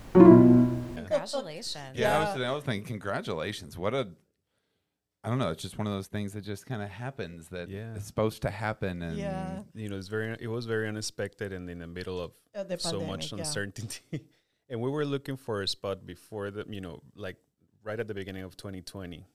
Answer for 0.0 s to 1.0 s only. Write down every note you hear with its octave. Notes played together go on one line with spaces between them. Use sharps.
F#3
F4
E4
B2